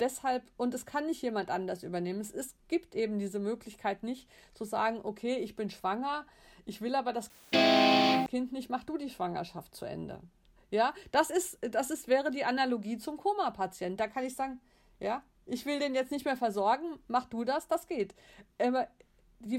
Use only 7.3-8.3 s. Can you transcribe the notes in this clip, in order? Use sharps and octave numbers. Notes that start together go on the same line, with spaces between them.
F3 G#3 C4 E4 F#4